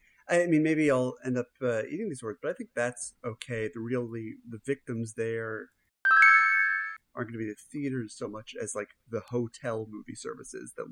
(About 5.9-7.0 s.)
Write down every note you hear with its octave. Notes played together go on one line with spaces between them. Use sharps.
G6
E6
G#6
C#7
A6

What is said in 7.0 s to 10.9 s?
aren't going to be the theaters so much as like the hotel movie services that